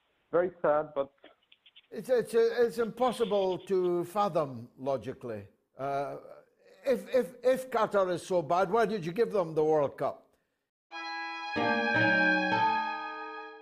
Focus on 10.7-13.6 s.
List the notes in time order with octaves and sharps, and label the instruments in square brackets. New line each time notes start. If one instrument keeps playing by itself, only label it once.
[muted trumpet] E4 [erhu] G#5
[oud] A#3 D4 [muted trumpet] G5
[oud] F#3 D#4
[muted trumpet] D#4 [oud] A4